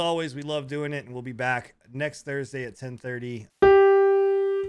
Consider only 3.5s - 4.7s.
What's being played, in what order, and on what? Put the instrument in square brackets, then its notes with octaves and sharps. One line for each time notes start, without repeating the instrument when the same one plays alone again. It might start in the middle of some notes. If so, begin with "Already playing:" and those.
[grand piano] G4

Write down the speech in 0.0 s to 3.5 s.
always, we love doing it, and we'll be back next Thursday at 10:30